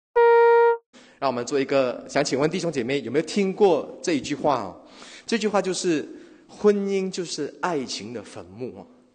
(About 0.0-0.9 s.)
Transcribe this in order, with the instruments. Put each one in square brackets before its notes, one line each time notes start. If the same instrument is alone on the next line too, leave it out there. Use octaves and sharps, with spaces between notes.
[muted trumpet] A#4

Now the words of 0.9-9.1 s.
让我们做一个想请问弟兄姐妹有没有听过这一句话哦？这句话就是婚姻就是爱情的坟墓哦。